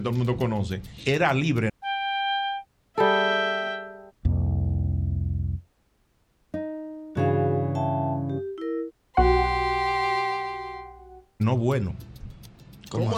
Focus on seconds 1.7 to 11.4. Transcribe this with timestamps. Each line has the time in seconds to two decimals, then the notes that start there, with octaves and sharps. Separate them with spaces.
1.82 G5
2.98 G3 G#4 A4 E5 G5
4.25 C2 F2 A#3
6.54 D#4
7.15 G2 C#3 E3 F#4 G#4 F5
7.75 E5 G5 A5
8.30 G4
8.58 E4 A#4
9.17 B1 F#4 G4 F#5 C6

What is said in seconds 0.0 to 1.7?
todo el mundo conoce, era libre,